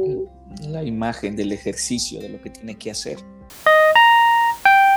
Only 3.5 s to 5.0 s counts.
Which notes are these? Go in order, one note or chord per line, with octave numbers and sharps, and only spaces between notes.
D#5
A#5
G5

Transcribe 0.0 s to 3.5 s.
la imagen del ejercicio, de lo que tiene que hacer.